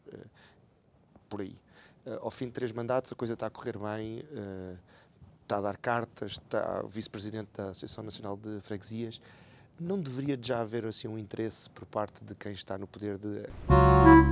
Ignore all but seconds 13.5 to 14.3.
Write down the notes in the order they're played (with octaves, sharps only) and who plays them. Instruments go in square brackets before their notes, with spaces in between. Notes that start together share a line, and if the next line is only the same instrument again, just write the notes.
[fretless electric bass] C#2 [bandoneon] F#3 F4 F#4
[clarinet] E4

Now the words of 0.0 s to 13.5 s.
uh, por aí. Ao fim de três mandatos a coisa está a correr bem, está a dar cartas, está o vice-presidente da Associação Nacional de Freguesias. Não deveria já haver assim um interesse por parte de quem está no poder de